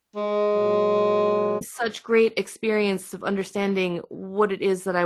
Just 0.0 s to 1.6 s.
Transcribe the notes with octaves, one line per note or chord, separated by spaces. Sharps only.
G#3
A#2 F#3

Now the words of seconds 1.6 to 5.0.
such great experience of understanding what it is that I